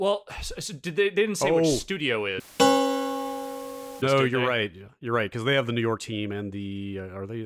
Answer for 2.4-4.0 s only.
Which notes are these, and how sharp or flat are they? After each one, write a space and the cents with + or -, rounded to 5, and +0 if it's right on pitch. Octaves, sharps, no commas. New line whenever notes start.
C#4 -30 B4 +0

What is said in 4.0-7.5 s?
No, you're they? right. You're right because they have the New York team and the uh, are they?